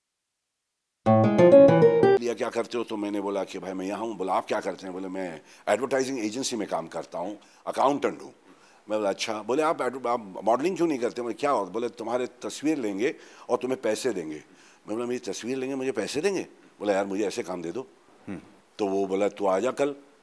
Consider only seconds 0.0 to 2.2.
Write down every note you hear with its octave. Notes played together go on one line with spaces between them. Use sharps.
A2
G#3
F3
C#4
E3
A#4
G4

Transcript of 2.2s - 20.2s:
लिया क्या करते हो तो मैंने बोला कि भाई मैं यहाँ हूँ बोला आप क्या करते हैं बोले मैं एडवर्टाइजिंग एजेंसी में काम करता हूँ अकाउंटेंट हूँ मैं बोला अच्छा। बोले आप आप मॉडलिंग क्यों नहीं करते? बोले क्या हो? बोले तुम्हारे तस्वीर लेंगे और तुम्हें पैसे देंगे। मैं बोला मेरी तस्वीर लेंगे मुझे पैसे देंगे? बोला यार मुझे ऐसे काम दे दो। तो वो बोला तू आ जा कल।